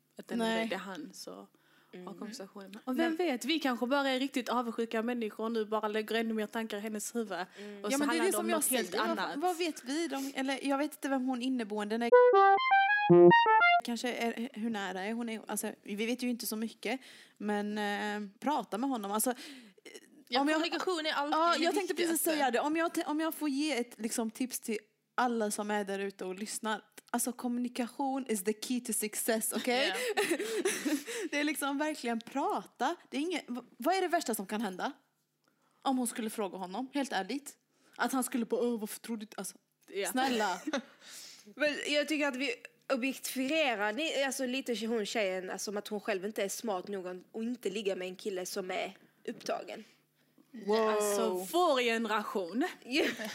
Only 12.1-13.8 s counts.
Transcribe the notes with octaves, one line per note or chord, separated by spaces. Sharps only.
B4
G4
C6
G5
G#5
F3
A#5
A4
F5